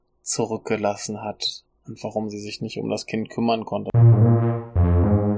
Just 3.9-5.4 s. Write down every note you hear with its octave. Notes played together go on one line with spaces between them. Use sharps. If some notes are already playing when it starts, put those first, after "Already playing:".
A#2
G#2
A#2
F2
G#2